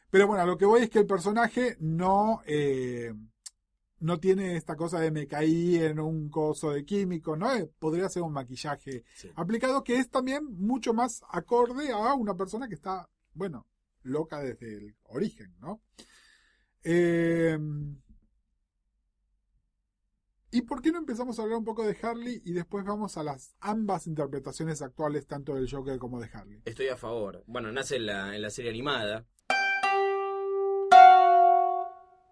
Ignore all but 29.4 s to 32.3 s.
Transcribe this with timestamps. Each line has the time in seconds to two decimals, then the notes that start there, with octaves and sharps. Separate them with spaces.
29.50 G5
29.83 G4
30.92 F#4 F5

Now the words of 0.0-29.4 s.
Pero bueno, lo que voy es que el personaje no, eh, no tiene esta cosa de me caí en un coso de químico, ¿no? Eh, podría ser un maquillaje Sí. aplicado que es también mucho más acorde a una persona que está, bueno, loca desde el origen, ¿no? Eh, ¿Y por qué no empezamos a hablar un poco de Harley y después vamos a las ambas interpretaciones actuales, tanto del Joker como de Harley? Estoy a favor. Bueno, nace en la, en la serie animada.